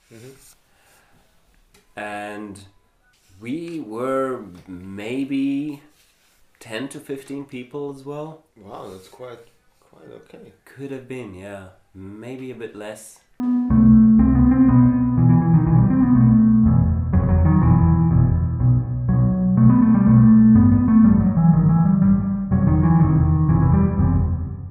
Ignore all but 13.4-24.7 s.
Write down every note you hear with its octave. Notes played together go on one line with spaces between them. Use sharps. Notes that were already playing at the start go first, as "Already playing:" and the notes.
Already playing: B3
C2 C3 A3
C2 C3 C4
B3
C4
B1 B2 B3
B1 B2 E3
E3
E3
D#3
B1 B2 E3
G3
C4
B3
B1 B2 A3
F#1 E2 B2
F#1 E2 B2 F#3
F#3
D#3
F#1 E2 B2 E3
F#1 E2 B2
B1 B2
B1 B2 F#3
B1 B2 A3
B3
A3
G3
B1 B2 A3
A1 G2 B3
B3
A3
A1 G2 G3
F#3
E3
A1 G2 D#3
E3
G3
A1 G2 G3
F#1 E2 C3 F#3
D#3
E3
F#1 E2 C3 D#3
F#1 E2 C3 E3
E3
G3
F#1 E2 C3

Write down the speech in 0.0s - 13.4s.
Mm-hmm. and we were maybe 10 to 15 people as well Wow, that's quite quite okay. could have been yeah maybe a bit less